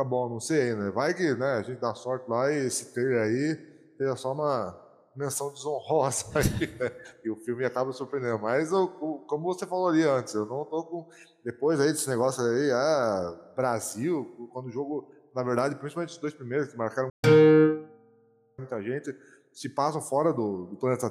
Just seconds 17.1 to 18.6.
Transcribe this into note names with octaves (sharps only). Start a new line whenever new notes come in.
D#3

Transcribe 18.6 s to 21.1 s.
muita gente, se passam fora do, do planeta